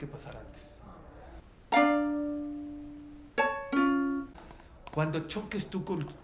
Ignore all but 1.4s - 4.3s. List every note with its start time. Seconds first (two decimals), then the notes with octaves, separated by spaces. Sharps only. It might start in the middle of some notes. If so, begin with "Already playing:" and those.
1.72 D4 D5 F5 A#5
3.38 C#5 A5
3.72 C#4 F4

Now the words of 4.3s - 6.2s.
Cuando choques tú con